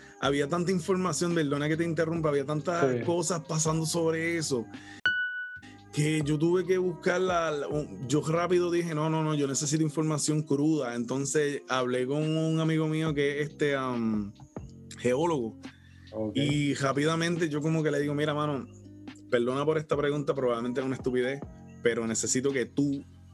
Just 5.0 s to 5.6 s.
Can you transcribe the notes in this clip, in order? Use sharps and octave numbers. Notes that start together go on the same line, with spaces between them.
F#6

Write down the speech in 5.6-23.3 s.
que yo tuve que buscarla. Yo rápido dije, no, no, no, yo necesito información cruda. Entonces hablé con un amigo mío que es este geólogo. Y rápidamente yo como que le digo, mira, mano, perdona por esta pregunta, probablemente es una estupidez, pero necesito que tú